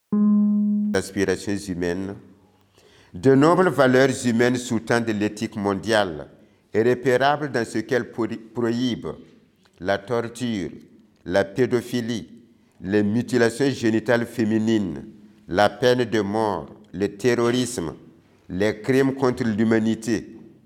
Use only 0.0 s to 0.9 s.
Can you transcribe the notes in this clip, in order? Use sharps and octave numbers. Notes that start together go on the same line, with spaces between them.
G#3